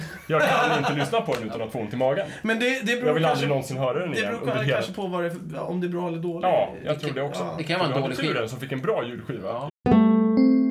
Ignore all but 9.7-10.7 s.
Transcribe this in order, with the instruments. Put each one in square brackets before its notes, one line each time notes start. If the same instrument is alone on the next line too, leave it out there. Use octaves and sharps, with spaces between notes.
[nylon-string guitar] B3
[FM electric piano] G3 [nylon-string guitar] A3
[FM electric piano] C4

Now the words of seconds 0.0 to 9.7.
Jag kan inte lyssna på den utan att få ont i magen. Men det, det beror Jag vill kanske, aldrig någonsin höra den det igen beror under hela... kanske på vad det, om det är bra eller dåligt. Ja, jag tror det också. Ja. Det kan vara en Du dålig skiva. turen som fick en bra julskiva Ja.